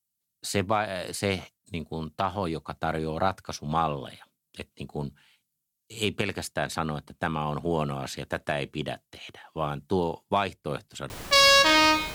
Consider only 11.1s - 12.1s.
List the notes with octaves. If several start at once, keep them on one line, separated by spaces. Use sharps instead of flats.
C#5
D#4